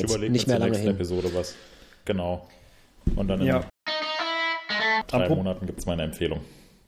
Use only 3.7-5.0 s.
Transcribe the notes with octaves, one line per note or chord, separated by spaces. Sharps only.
D#4
D#4
E4
G#3
A3